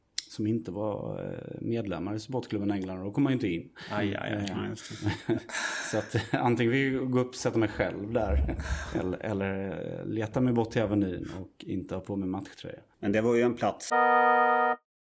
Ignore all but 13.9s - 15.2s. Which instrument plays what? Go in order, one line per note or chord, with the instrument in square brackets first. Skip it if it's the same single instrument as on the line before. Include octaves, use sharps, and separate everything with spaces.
[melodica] B3 A#4 D#5